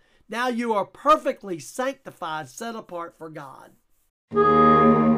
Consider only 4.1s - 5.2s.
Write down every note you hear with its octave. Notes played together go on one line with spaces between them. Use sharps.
D#2 G#4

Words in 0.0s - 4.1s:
Now you are perfectly sanctified, set apart for God.